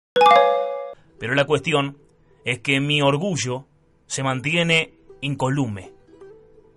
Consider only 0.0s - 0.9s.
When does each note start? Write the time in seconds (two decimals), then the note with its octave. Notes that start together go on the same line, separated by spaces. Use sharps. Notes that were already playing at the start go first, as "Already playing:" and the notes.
0.16 B4
0.21 G#5
0.26 D6
0.31 F5
0.36 C#5